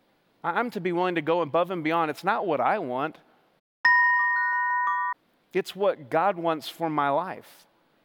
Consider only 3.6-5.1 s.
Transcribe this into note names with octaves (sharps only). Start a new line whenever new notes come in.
B5 A#6
B5
D6
F#6
B5
B5
D6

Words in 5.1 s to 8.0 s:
it's what God wants for my life.